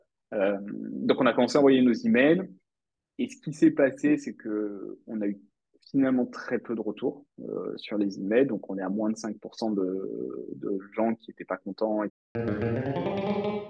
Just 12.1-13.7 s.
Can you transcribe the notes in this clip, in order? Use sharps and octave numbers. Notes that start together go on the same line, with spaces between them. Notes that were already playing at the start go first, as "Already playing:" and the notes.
A#2
G#2
A#2
C3
C#3
F3
G3
G3
G#3
G3
G#3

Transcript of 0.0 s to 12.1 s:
Euh, donc on a commencé à envoyer nos emails et ce qui s'est passé, c'est que on a eu finalement très peu de retours sur les emails. Donc, on est à moins de 5% de, de gens qui n'étaient pas contents et